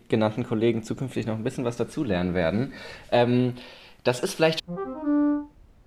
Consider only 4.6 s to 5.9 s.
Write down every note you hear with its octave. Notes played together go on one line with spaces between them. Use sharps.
F3
G4
C4
D#4
D4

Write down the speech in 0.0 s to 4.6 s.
genannten Kollegen zukünftig noch ein bisschen was dazulernen werden. Ähm, das ist vielleicht